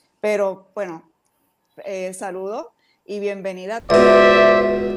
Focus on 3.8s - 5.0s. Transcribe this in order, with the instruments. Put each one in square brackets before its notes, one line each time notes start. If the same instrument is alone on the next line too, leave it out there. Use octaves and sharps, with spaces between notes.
[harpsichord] C#2 B2 [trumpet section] C5 D5 E5